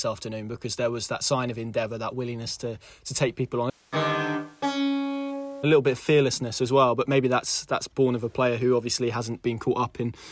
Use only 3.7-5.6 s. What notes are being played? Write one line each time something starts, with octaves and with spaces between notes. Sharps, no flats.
G2 D3 D#3
C#4